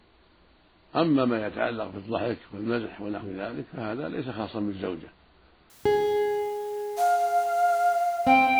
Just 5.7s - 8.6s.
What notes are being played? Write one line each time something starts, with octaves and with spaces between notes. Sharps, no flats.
G#4
F5
C4 G5